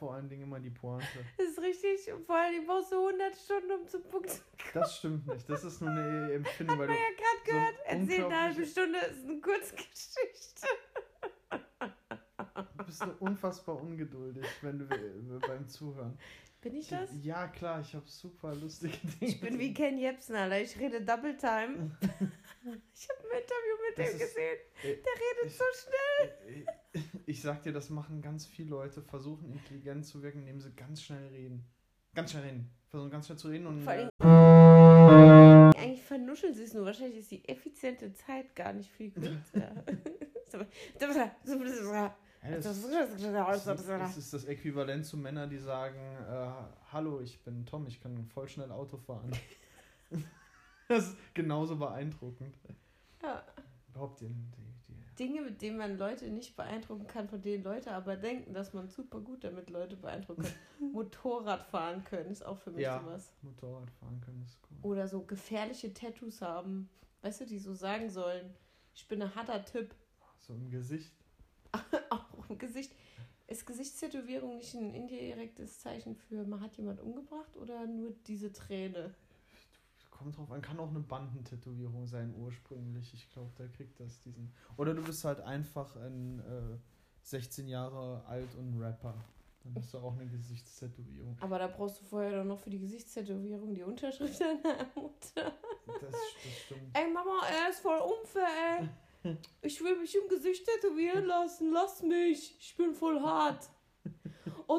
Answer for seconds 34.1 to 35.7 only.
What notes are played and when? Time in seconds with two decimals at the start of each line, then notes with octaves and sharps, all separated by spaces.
34.23 E3
35.08 D#3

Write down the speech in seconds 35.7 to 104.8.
äh, eigentlich vernuscheln sie es nur. Wahrscheinlich ist die effiziente Zeit gar nicht viel kürzer. das, ist das Äquivalent zu Männern, die sagen: äh, Hallo, ich bin Tom, ich kann voll schnell Auto fahren. das ist genauso beeindruckend. Ja. Überhaupt die, die, die Dinge, mit denen man Leute nicht beeindrucken kann, von denen Leute aber denken, dass man super gut damit Leute beeindrucken kann. Motorrad fahren können ist auch für mich Ja. sowas. Motorrad fahren können, ist cool. Oder so gefährliche Tattoos haben. Weißt du, die so sagen sollen, ich bin ein harter Typ. So im Gesicht. Gesicht. Ist Gesichtstätowierung nicht ein indirektes Zeichen für, man hat jemand umgebracht oder nur diese Träne? Kommt drauf an, kann auch eine Bandentätowierung sein ursprünglich. Ich glaube, der kriegt das diesen. Oder du bist halt einfach ein äh, 16 Jahre alt und ein Rapper. Dann hast du auch eine Gesichtstätowierung. Aber da brauchst du vorher doch noch für die Gesichtstätowierung die Unterschrift deiner Mutter. Das, das stimmt. Ey Mama, er ist voll unfair, ey. Ich will mich im Gesicht tätowieren lassen. Lass mich. Ich bin voll hart. Oh,